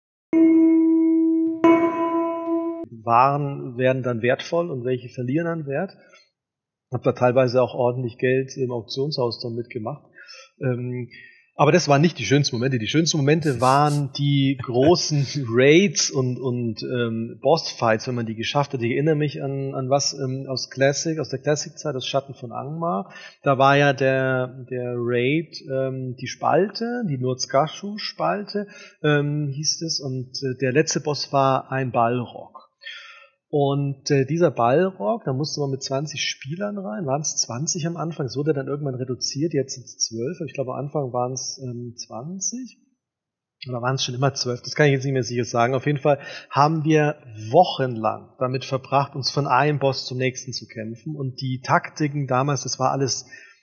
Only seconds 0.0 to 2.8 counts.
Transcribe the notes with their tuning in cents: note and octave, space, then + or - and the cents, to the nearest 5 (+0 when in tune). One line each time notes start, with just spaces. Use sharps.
E4 -25
E4 +20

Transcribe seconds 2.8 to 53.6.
Waren werden dann wertvoll und welche verlieren an Wert habe da teilweise auch ordentlich Geld im Auktionshaus dann mitgemacht. Ähm, aber das waren nicht die schönsten Momente. Die schönsten Momente waren die großen Raids und, und ähm, Bossfights, wenn man die geschafft hat. Ich erinnere mich an, an was ähm, aus Classic, aus der Classic-Zeit, das Schatten von Angmar. Da war ja der, der Raid ähm, die Spalte, die Nurzgashu-Spalte ähm, hieß es. Und äh, der letzte Boss war ein Ballrock. Und äh, dieser Ballrock, da musste man mit 20 Spielern rein, waren es 20 am Anfang, es wurde dann irgendwann reduziert, jetzt sind es 12, ich glaube am Anfang waren es ähm, 20. Oder waren es schon immer 12, das kann ich jetzt nicht mehr sicher sagen. Auf jeden Fall haben wir wochenlang damit verbracht, uns von einem Boss zum nächsten zu kämpfen. Und die Taktiken damals, das war alles